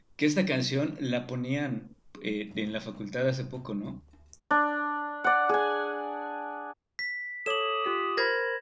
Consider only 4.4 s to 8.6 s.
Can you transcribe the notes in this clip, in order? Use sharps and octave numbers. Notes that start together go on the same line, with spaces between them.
D4
D5 F#5
G#4 G#5
B6
A4 C#5 D6 D#6 E7 F#7
F4 G4 B6
A#4 C5 B5 G#6 A#6